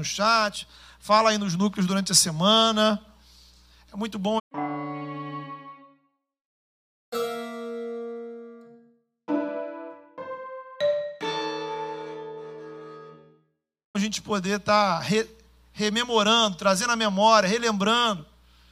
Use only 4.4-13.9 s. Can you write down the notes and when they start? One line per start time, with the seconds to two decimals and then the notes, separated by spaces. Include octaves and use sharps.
4.54 D3 C#4 F#5 B5
7.13 A#3 E5
9.28 D4 E4 B4
10.18 C5
10.81 D5
11.21 D#2 A4